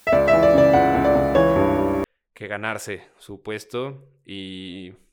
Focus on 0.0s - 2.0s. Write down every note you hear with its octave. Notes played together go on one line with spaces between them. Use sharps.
E5
C#2 D5
E5
E3
D5
C#3 D5
C#2 F#5
C#2
D5
C#2
E3 C#5
G2
G3